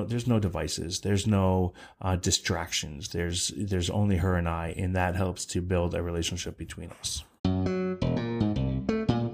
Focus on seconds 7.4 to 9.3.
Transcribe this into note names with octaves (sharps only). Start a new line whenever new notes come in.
F#2
F#3
E1
A#2
G#2
C2
A3
A#2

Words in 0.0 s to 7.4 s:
there's no devices, there's no uh, distractions. There's there's only her and I, and that helps to build a relationship between us.